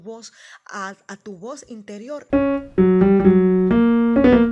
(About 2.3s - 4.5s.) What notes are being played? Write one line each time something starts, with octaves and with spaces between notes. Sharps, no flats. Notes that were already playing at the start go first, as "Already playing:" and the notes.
C#4
F#3
G3
G3
F#3
A#3
C#4
B3
A#3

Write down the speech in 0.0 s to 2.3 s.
voz, a, tu voz interior